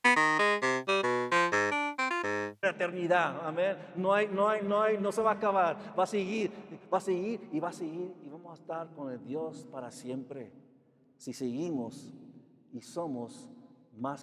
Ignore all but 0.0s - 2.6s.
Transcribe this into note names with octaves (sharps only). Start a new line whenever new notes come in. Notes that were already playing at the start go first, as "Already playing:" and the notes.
B3
D#3
G#3
C3
G3
B2
F3
G#2
D4
C4
F4
G#2